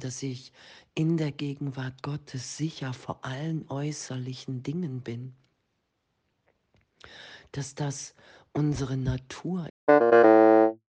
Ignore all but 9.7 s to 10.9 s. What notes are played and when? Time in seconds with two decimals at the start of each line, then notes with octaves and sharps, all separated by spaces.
9.88 D3
10.00 A#2
10.12 A#2
10.23 A2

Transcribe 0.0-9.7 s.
dass ich in der Gegenwart Gottes sicher vor allen äußerlichen Dingen bin, dass das unsere Natur